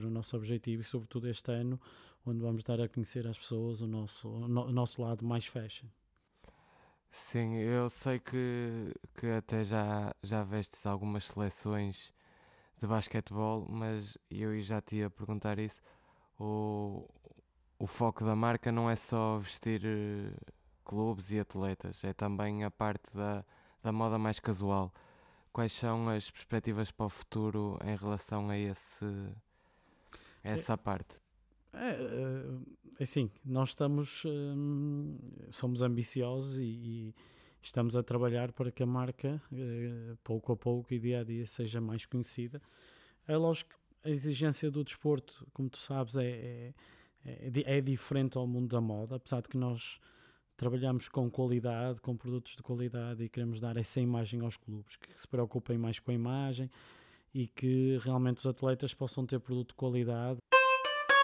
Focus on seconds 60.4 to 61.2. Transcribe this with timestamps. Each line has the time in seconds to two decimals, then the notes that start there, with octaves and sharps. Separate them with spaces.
60.52 C5
60.85 D5
61.09 C#5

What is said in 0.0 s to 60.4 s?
o nosso objetivo e sobretudo este ano, onde vamos dar a conhecer às pessoas o nosso, o nosso lado mais fashion. Sim, eu sei que, que até já, já vestes algumas seleções de basquetebol, mas eu já te ia perguntar isso. O, o foco da marca não é só vestir eh, clubes e atletas, é também a parte da, da moda mais casual quais são as perspectivas para o futuro em relação a esse a essa é, parte? É, é, assim, nós estamos hum, somos ambiciosos e, e, estamos a trabalhar para que a marca eh, pouco a pouco e dia a dia seja mais conhecida. É lógico que a exigência do desporto, como tu sabes, é, é, é, é diferente ao mundo da moda, apesar de que nós trabalhamos com qualidade, com produtos de qualidade e queremos dar essa imagem aos clubes, que se preocupem mais com a imagem e que realmente os atletas possam ter produto de qualidade